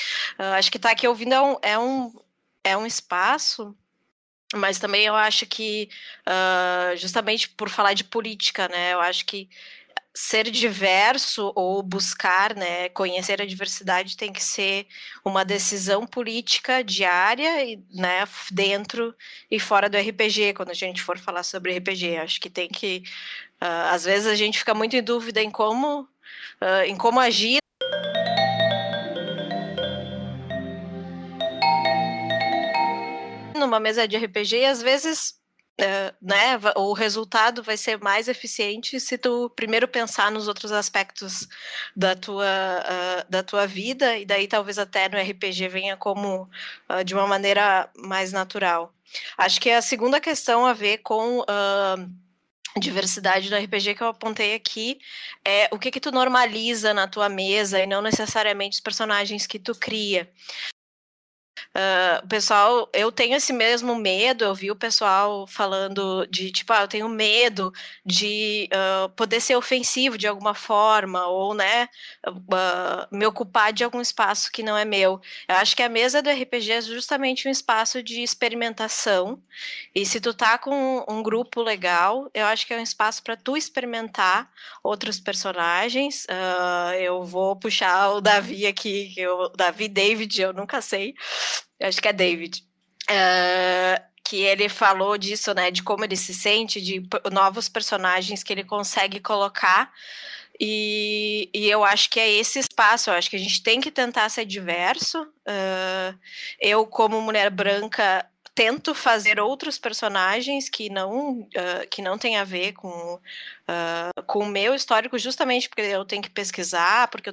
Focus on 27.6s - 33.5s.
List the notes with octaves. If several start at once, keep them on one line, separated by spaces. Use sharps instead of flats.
A#2 F3 A3 C5
D5
D5
E5
F5
E5 G5
E5
E3 G3 D4 F4 D5
D5
C5
C5
D5
F5
F2 C3 G3 E5
C5
D5
F3 C4 G4 E5
A#2 F3 A#3 E4 E5
G5 A#5
E5 G5
G3 C4 E4 A#4 E5
E5 G5
F5
E5
G5 A#5
A2 E3 A3